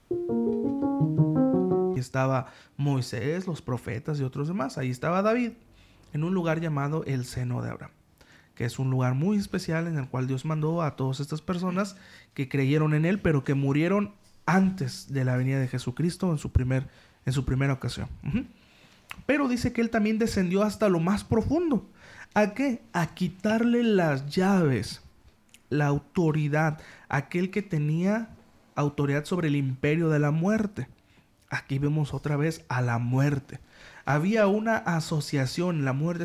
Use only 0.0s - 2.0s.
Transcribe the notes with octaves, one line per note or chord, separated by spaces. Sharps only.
F4
A#3
G#4
C#4
C#4
D#3
D#3
C4
F#3
F#3